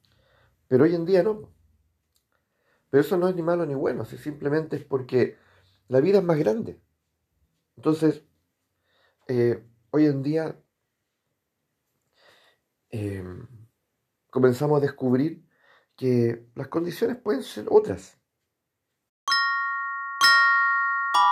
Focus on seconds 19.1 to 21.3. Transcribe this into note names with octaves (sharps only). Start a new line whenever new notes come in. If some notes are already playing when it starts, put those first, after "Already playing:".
C#6 F6 A#6
C#6 F6 A#6
G#5 B5 D6